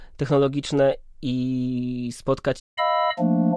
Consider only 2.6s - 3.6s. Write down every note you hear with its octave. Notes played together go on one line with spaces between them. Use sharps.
D#5 F5 B5 E6
F3 A3 A#3 D4